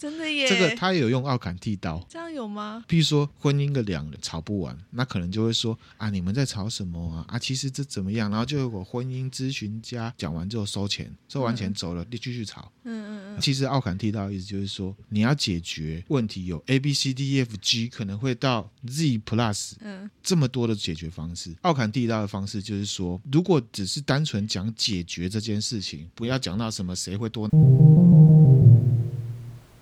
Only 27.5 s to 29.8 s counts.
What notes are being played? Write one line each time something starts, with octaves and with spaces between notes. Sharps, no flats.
D#3
C3
D#3
F3
D#3
D#3
C3
A#2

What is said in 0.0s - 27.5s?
真的耶！这个他也有用奥坎剃刀，这样有吗？比如说婚姻的两人吵不完，那可能就会说啊，你们在吵什么啊？啊，其实这怎么样？然后就有个婚姻咨询家讲完之后收钱，收完钱走了，你继续吵。嗯嗯嗯。其实奥坎剃刀的意思就是说，你要解决问题有 A B C D E F G，可能会到 Z Plus，嗯，这么多的解决方式。奥坎剃刀的方式就是说，如果只是单纯讲解决这件事情，不要讲到什么谁会多。